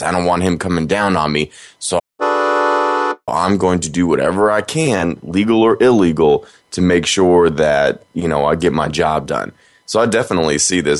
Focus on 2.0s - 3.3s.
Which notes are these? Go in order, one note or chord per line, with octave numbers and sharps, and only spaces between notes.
D4 F#4 G#4 A4 B4 D5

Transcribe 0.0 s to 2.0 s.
I don't want him coming down on me. So